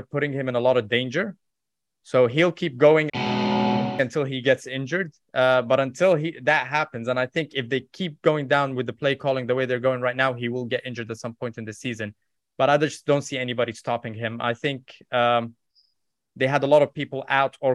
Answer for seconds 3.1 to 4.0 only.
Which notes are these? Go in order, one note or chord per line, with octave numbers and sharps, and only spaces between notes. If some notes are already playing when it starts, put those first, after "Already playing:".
C#2 B2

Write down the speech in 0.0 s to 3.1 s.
putting him in a lot of danger. So he'll keep going